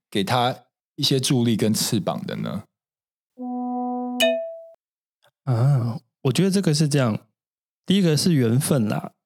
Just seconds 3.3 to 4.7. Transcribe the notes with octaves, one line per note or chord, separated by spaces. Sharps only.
B3
E5 D#7 F#7